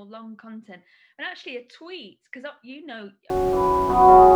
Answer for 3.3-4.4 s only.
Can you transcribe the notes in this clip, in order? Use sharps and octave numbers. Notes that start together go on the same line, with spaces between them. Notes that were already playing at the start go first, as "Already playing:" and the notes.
Already playing: F#2
E3
B2 F#3 B3
C#3 C#4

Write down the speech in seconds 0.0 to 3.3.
long content, and actually a tweet because you know